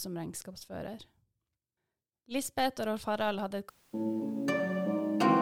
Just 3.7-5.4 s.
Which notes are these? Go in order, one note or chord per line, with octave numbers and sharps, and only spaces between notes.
A2
C#3
F#3 D5
G#2
E3 A#3 C4 F#4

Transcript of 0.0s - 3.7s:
som regnskapsfører. Lisbeth og Rolf Harald hadde et